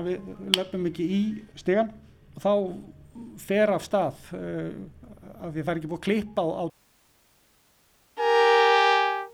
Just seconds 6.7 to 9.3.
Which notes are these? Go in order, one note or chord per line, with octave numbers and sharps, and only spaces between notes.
G4 A#4 G#5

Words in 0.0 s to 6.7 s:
að við löpum ekki í stigan og þá fer af stað uh, af því það er ekki búið að klippa á, á